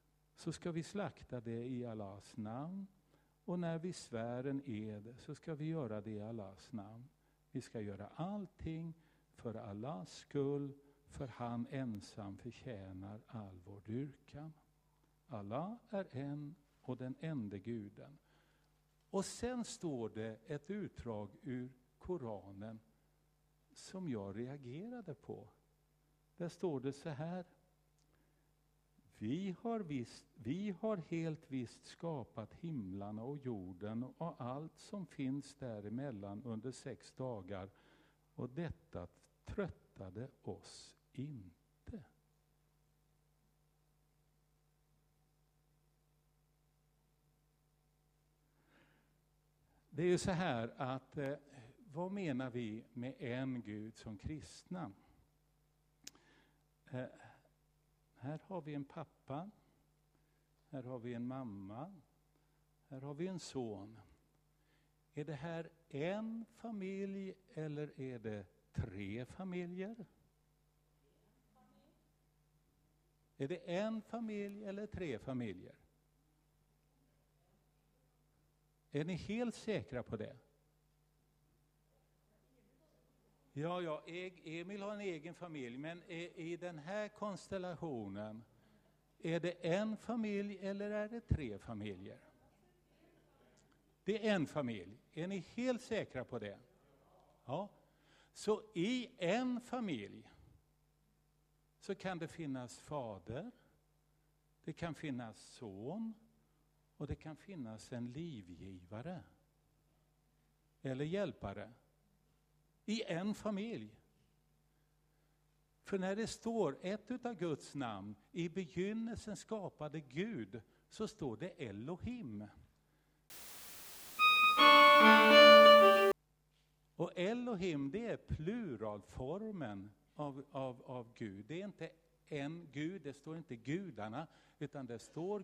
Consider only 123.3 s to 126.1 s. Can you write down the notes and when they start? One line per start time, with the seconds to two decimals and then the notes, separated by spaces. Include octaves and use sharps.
124.19 D#6
124.58 D4 C#6
125.02 A3 D4
125.32 D5
125.81 G4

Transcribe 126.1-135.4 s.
Och Elohim, det är pluralformen av, av, av Gud. Det är inte en Gud, det står inte gudarna, utan det står